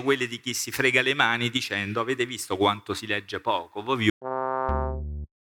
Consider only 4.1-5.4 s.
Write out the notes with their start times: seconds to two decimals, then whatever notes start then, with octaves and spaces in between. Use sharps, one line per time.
4.24 C3
4.69 D2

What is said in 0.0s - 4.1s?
quelle di chi si frega le mani dicendo avete visto quanto si legge poco, voi vi